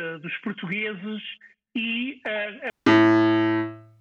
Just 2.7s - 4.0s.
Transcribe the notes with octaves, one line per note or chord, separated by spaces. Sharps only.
A2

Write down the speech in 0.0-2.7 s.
dos portugueses e a,